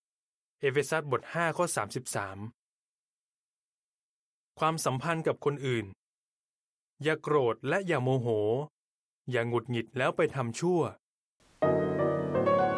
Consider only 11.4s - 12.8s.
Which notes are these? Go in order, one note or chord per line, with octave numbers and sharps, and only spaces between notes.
F#2 D3 F#3 B3 E4 D#5
F#2 D3 F#3 B3 E4 D5
A2 F#3 B3 C5
C#5
F#5